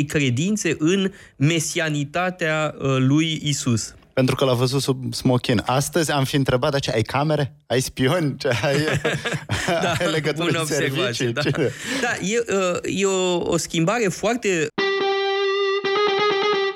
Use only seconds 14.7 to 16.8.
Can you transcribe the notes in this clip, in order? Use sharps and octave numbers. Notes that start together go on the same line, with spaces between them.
G4
G4
G4
G#4
G4
G#4
G4
G#4
G4